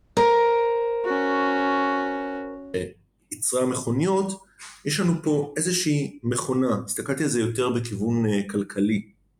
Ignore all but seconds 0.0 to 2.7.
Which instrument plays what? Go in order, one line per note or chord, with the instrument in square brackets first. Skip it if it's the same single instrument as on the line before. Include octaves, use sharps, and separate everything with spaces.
[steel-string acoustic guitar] A#4 C5
[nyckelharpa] C#4 F#4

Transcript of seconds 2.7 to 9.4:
שייצרה מכוניות, יש לנו פה איזושהי מכונה, הסתכלתי על זה יותר בכיוון אה, כלכלי.